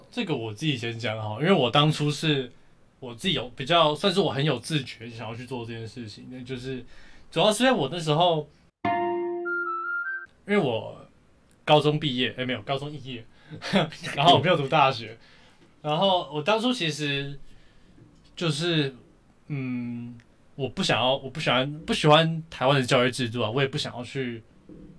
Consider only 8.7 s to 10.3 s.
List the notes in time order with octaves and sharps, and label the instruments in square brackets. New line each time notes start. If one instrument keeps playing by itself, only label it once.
[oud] F4 [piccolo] A#5
[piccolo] F6
E6
F6
G6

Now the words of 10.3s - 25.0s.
因为我高中毕业，哎、没有高中毕业，然后我没有读大学，然后我当初其实就是嗯，我不想要，我不喜欢不喜欢台湾的教育制度啊，我也不想要去。